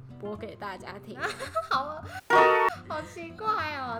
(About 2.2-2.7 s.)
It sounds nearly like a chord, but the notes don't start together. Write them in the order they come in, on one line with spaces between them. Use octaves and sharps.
A#4 F#4 D#5 A4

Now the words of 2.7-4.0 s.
好奇怪哦。